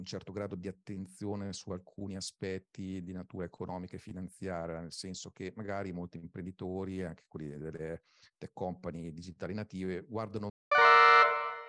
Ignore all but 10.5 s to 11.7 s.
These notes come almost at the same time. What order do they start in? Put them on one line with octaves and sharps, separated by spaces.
D5 F#5 A#4 C6 E5